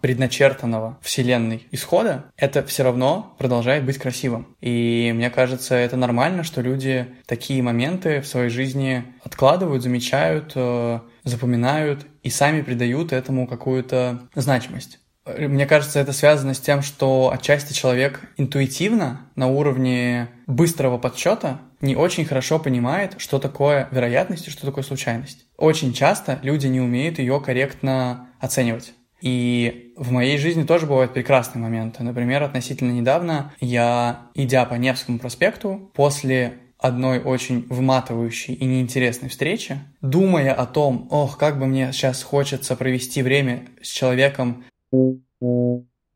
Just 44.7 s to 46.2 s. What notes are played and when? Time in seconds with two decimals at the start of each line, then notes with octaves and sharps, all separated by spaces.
44.92 C3
45.42 B2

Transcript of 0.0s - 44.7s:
предначертанного вселенной исхода, это все равно продолжает быть красивым. И мне кажется, это нормально, что люди такие моменты в своей жизни откладывают, замечают, э, запоминают и сами придают этому какую-то значимость. Мне кажется, это связано с тем, что отчасти человек интуитивно на уровне быстрого подсчета не очень хорошо понимает, что такое вероятность и что такое случайность. Очень часто люди не умеют ее корректно оценивать. И в моей жизни тоже бывают прекрасные моменты. Например, относительно недавно я, идя по Невскому проспекту, после одной очень вматывающей и неинтересной встречи, думая о том, ох, как бы мне сейчас хочется провести время с человеком,